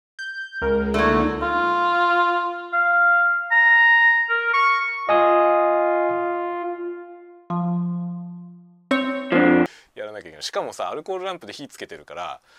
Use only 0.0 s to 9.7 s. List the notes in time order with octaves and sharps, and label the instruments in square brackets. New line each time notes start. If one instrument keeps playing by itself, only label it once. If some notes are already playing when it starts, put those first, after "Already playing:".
[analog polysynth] G6
[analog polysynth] C#2 [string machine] G#3 [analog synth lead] A#4
[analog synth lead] D3 [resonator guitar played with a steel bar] F#3 A3 [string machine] A#3 D#4
[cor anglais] F4
[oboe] F5
A#5
A#4
C#6
[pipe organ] F4 [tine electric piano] D#5 G#5 D#6
[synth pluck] F3
C4 C#5 C#7
[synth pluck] F2 [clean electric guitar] F3 C4 D4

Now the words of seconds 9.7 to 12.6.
やらなきゃいけない。しかもさアルコールランプで火つけてるから